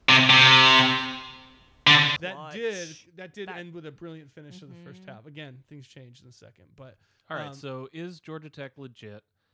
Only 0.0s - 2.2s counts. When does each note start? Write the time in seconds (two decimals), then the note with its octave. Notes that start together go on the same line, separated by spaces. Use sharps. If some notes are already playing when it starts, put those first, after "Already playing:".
0.09 C3
0.30 C3
1.87 D3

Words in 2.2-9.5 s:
That clutch. did that did That- end with a brilliant finish of the first half. Again, things changed in the second, but All right. um, so is Georgia Tech legit?